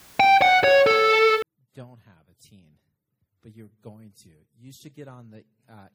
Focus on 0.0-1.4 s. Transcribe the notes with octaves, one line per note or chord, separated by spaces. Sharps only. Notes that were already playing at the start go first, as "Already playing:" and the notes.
G5
F#5
C#5
A4